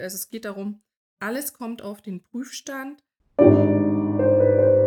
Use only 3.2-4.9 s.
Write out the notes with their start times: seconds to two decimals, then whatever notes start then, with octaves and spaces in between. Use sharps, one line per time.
3.39 G#1 G#2 G3 D4 D5
4.19 C5
4.40 B4
4.59 C5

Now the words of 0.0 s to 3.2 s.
Also es geht darum, alles kommt auf den Prüfstand.